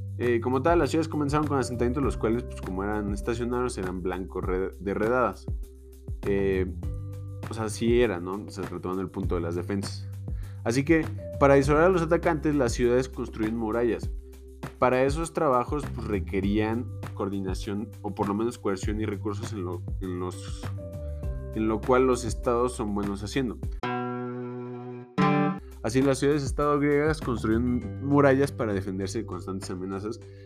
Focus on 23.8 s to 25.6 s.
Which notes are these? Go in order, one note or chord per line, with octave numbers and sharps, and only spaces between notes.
B2
D3 F#3 G3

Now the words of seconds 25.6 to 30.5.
Así las ciudades-estado griegas construyeron murallas para defenderse de constantes amenazas,